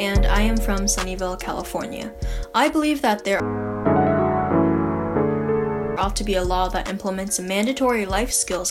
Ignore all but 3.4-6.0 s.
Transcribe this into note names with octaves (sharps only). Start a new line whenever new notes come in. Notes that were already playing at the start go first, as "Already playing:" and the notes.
Already playing: G#2 G#3 B3
F#2 D3 G#3 C#4 E4 E5
F#5
E5
F#4
F#2 E3 A3 C#4 E4
D3 A3 D4 G#4
A4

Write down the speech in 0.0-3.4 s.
and I am from Sunnyvale, California. I believe that there